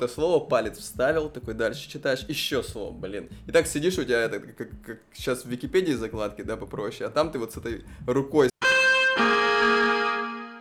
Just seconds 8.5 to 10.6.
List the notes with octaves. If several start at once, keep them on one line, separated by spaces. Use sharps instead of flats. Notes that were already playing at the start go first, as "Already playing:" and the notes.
C5
A#3 G#4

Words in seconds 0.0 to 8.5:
это слово, палец вставил, такой дальше читаешь, еще слово, блин. И так сидишь, у тебя это, как, как сейчас в Википедии закладки, да, попроще, а там ты вот с этой рукой